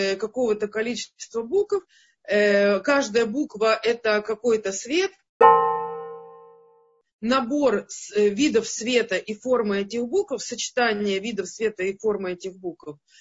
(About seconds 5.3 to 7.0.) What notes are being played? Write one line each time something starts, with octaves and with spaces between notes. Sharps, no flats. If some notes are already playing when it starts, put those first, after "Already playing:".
A#4 C5 E5 G5 A5 C6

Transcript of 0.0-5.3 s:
какого-то количества букв, каждая буква это какой-то свет–